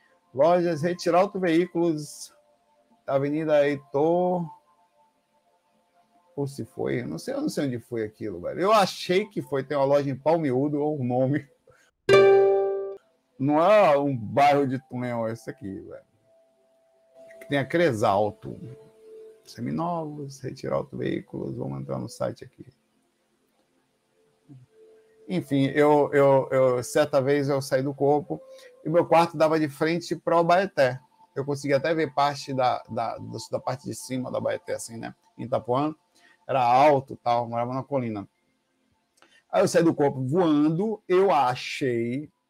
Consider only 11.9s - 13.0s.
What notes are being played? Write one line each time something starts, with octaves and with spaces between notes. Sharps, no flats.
G4 D5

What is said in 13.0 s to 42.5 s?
Não é um bairro de Tunel, é esse aqui, velho. Tem a Cresalto. Seminovos, retirar veículos, vamos entrar no site aqui. Enfim, eu, eu, eu, certa vez eu saí do corpo e meu quarto dava de frente para o Baeté. Eu conseguia até ver parte da, da, da parte de cima da Baeté, assim, né? Em Itapuã. Era alto tal, morava na colina. Aí eu saí do corpo voando, eu achei